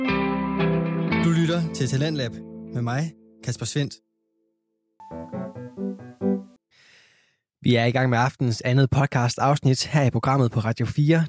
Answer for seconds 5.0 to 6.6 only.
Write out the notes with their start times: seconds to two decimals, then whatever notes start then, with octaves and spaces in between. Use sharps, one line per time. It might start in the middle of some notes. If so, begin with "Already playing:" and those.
Already playing: A5
5.11 E2
5.32 C3 F#3 A3 C4
5.55 B2
5.77 G3 B3
5.99 B2
6.21 G3 B3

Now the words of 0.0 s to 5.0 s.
Du lytter til Talentlab med mig, Kasper Svendt.